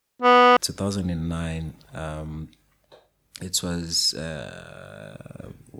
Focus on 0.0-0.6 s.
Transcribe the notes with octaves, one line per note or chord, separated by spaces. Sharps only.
B3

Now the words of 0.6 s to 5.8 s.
2009, um, it was, uh,